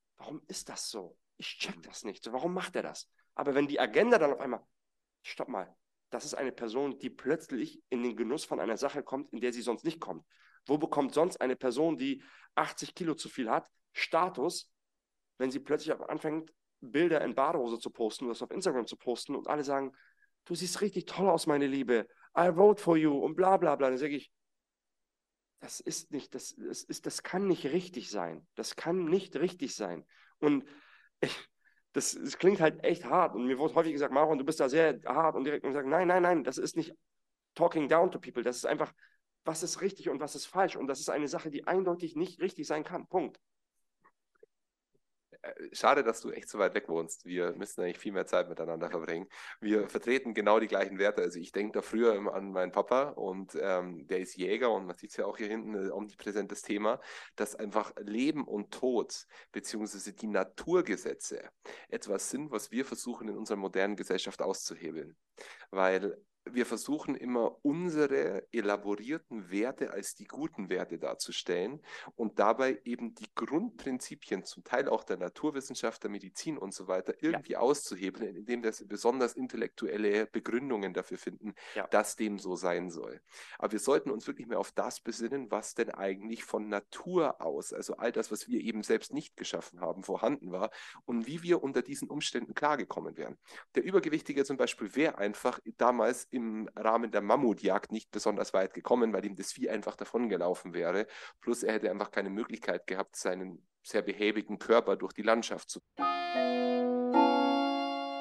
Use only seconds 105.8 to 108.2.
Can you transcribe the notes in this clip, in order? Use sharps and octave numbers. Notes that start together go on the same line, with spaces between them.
C#4 F4 G#5 D#6
B3 E5
C#4 E4 F5 A5